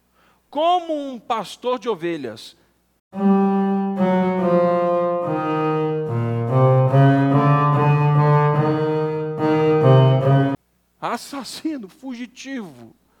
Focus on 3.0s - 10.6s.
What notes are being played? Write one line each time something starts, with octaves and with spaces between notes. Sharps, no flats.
G3
F#3
F3
D#3
A#2
C3
C#3
D3
D3
D3
D#3
D#3
C3
C#3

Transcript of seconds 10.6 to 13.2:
assassino, fugitivo,